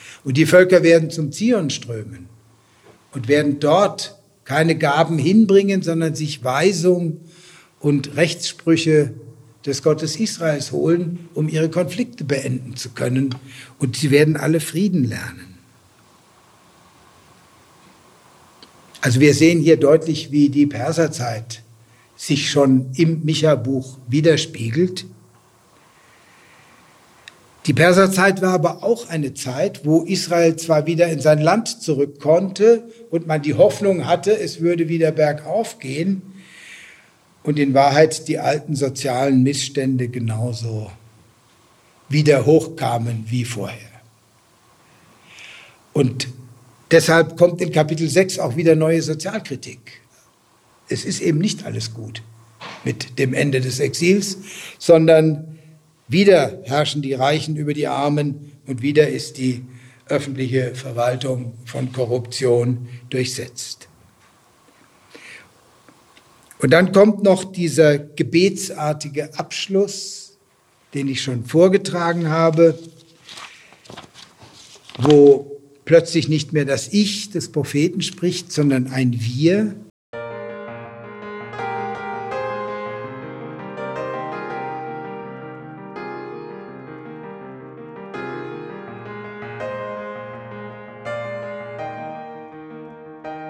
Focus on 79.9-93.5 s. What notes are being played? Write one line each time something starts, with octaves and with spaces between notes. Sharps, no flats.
A#2 A#4 D5
G#3
G#3
A#2
A#2
G#3
G#3
A#2
G#4
A#2 G4 A#4
G#3
G#3 G4 A#4
A#2
A#2 G#4 C5
G#3
G#3
A#2
C3
D#3
A#3
G3
C3 A#4 D5
D#3 C5 D#5
A#3 G4
G3 F4 G#4
C3 G4 A#4
D#3
A#3
G3
C3
D#3
A#3
G3
C3 F4 G#4
D#3
A#3
G3
C3
D#3
A#3
G3
C3
D#3
A#3
G3
C3 F4 G#4
D#3
A#3
G3
A#2
G#3
G#3
A#2
A#2 C5 D#5
G#3
G#3
A#2
A#2
G#3
G#3
A#2
A#2 D5 F5
G#3
G#3
A#2
D#3 D#5 G5
A#3
A#3
D#3
D#3
A#3
A#3
D#3
D#3 D#5 G5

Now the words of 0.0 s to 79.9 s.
Und die Völker werden zum Zion strömen und werden dort keine Gaben hinbringen, sondern sich Weisung und Rechtssprüche des Gottes Israels holen, um ihre Konflikte beenden zu können. Und sie werden alle Frieden lernen. Also wir sehen hier deutlich, wie die Perserzeit sich schon im Micha-Buch widerspiegelt. Die Perserzeit war aber auch eine Zeit, wo Israel zwar wieder in sein Land zurück konnte und man die Hoffnung hatte, es würde wieder bergauf gehen und in Wahrheit die alten sozialen Missstände genauso wieder hochkamen wie vorher. Und deshalb kommt in Kapitel 6 auch wieder neue Sozialkritik. Es ist eben nicht alles gut mit dem Ende des Exils, sondern wieder herrschen die Reichen über die Armen und wieder ist die öffentliche Verwaltung von Korruption durchsetzt. Und dann kommt noch dieser gebetsartige Abschluss, den ich schon vorgetragen habe, wo plötzlich nicht mehr das Ich des Propheten spricht, sondern ein Wir,